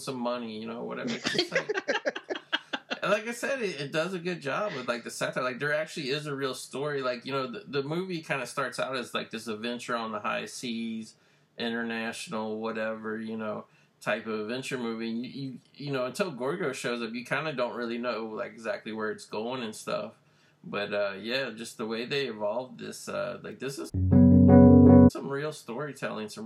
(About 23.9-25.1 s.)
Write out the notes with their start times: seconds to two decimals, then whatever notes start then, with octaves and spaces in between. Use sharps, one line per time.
23.94 F#2
24.11 C#3 F#3 B3
24.31 F#2
24.48 C#3 F#3 B3
24.67 F#2
24.85 C#3 F#3 B3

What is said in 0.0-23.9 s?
some money, you know, whatever. like I said, it, it, does a good job with like the satire. Like there actually is a real story. Like you know, the, the movie kind of starts out as like this adventure on the high seas international whatever you know type of adventure movie. You, you, you know until Gorgo shows up, you kind of don't really know like exactly where it's going and stuff. But uh, yeah, just the way they evolved this, uh, like this is